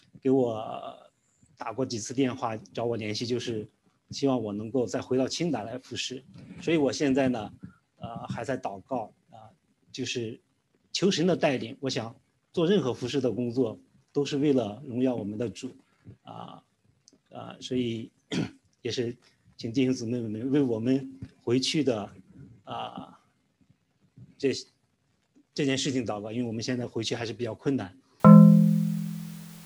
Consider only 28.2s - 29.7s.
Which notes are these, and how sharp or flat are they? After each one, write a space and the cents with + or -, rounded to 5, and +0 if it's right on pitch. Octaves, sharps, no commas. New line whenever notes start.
E3 +0 G#3 +0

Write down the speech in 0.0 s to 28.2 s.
给我打过几次电话找我联系，就是希望我能够再回到青岛来服侍，所以我现在呢，呃，还在祷告。就是求神的带领，我想做任何服饰的工作，都是为了荣耀我们的主，啊啊，所以也是请弟兄姊妹们为我们回去的啊这这件事情祷告，因为我们现在回去还是比较困难，